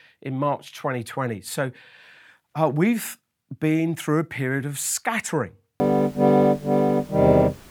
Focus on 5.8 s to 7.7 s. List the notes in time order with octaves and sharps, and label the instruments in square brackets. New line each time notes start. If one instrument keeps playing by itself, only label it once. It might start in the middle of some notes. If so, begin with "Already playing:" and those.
Already playing: [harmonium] D3 G3 B3
D3 G3 B3
D3 G3 B3
E2 C3 D#3 G3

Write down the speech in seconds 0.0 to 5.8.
in March 2020. So uh, we've been through a period of scattering.